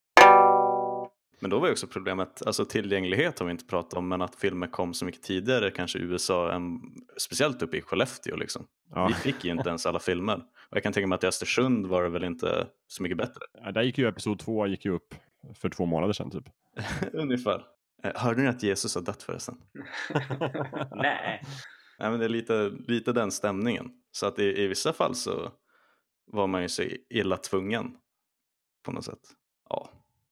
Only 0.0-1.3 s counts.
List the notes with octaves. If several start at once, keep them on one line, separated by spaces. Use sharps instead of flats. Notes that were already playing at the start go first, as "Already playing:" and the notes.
B2 G3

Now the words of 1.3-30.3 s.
Men då var ju också problemet, alltså tillgänglighet har vi inte pratat om, men att filmer kom så mycket tidigare kanske i USA, än, speciellt uppe i Skellefteå liksom. Ja. Vi fick ju inte ens alla filmer. Och jag kan tänka mig att i Östersund var det väl inte så mycket bättre. Ja, Där gick ju episod två gick ju upp för två månader sedan typ. Ungefär. Eh, Hörde ni att Jesus har dött förresten? Nej. Nej, men det är lite, lite den stämningen. Så att i, i vissa fall så var man ju så illa tvungen på något sätt. Ja,